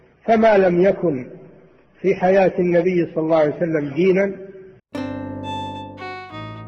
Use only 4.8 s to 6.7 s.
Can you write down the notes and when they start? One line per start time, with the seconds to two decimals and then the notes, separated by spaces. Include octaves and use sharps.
4.95 G1 C4 D4
5.44 A5
5.98 F#4
6.32 A1 D#4